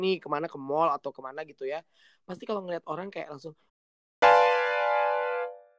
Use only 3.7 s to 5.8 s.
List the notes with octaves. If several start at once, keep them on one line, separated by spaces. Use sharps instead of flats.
B4 D5 F5 G#5 A5 C6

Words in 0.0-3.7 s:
nih ke mana ke mall atau ke mana gitu ya. Pasti kalau ngeliat orang kayak langsung